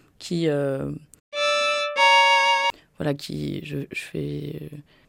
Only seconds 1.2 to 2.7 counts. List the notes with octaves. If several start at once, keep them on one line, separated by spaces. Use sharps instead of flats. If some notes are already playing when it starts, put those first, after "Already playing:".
D5 E6
C#5 A#5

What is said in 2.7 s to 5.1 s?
voilà, qui, je, je, fais,